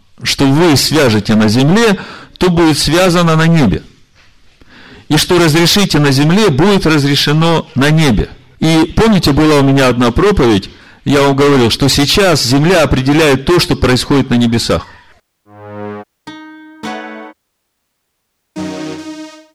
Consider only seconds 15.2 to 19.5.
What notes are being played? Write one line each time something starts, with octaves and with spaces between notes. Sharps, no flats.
G#2
D#4
A3 D#4 B4 C#5 F#5
F#2 D#3 F#3 D#4
D#4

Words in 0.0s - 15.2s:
что вы свяжете на земле, то будет связано на небе. И что разрешите на земле, будет разрешено на небе. И помните, была у меня одна проповедь, я вам говорил, что сейчас земля определяет то, что происходит на небесах.